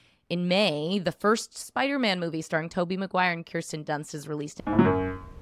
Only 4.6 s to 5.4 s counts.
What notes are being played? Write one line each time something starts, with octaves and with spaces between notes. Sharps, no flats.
G#2
A2
F#3
F#2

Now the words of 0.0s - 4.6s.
In May, the first Spider Man movie starring Tobey Maguire and Kirsten Dunst is released